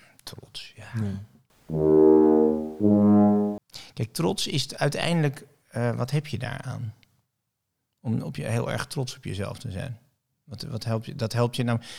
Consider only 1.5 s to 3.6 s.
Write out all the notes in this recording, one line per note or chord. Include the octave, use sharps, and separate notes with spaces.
D#2
G#2